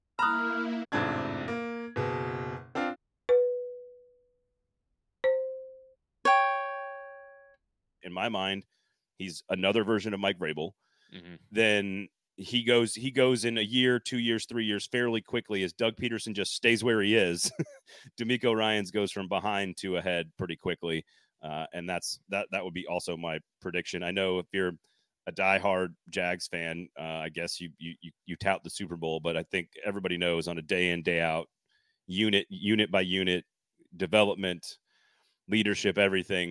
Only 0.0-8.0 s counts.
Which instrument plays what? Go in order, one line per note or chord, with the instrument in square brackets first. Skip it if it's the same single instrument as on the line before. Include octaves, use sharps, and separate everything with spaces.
[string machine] A#3 E4 [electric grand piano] A#5 F#6 [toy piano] B5 D#6 [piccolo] F6
[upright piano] A1 F2 G#2 C3 D4 G#6
A#3
F#1 B2 G#4
C4 D4 F4 F5
[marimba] B4
C5
[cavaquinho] C#5 G5